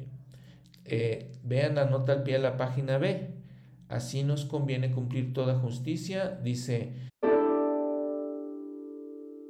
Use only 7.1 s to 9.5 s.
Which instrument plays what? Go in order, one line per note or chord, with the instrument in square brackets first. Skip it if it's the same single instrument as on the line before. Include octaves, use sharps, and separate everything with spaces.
[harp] D4 E4 G4 A4 D5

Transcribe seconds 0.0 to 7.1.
Eh, vean la nota al pie de la página B. Así nos conviene cumplir toda justicia. Dice